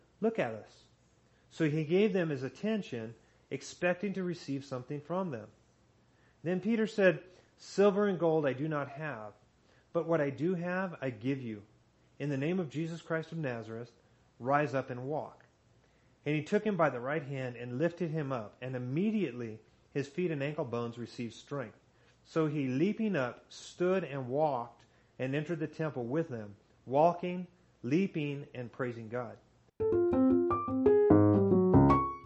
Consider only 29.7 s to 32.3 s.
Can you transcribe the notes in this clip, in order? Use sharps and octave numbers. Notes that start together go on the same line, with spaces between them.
A4
F4
C4
F4
D6
C4
G#4
G#2
G3
F#3
C#2
C#6